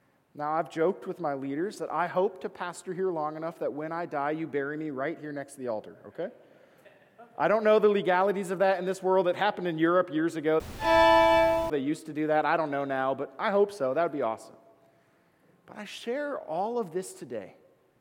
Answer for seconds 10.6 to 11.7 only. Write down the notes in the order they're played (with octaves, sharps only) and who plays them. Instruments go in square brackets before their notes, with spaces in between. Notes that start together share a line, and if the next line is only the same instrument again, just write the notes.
[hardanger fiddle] E4 A5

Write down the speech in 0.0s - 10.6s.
Now, I've joked with my leaders that I hope to pastor here long enough that when I die, you bury me right here next to the altar, okay? I don't know the legalities of that in this world. It happened in Europe years ago.